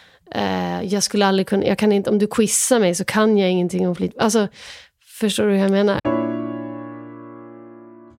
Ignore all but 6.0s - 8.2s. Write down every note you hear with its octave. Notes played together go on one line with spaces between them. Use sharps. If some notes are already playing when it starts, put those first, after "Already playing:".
A#2 D4 E4 C#5 B5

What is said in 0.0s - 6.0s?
Eh, jag skulle aldrig kunna, jag kan inte, om du quizar mig så kan jag ingenting om Fleetwood. Alltså, förstår du hur jag menar?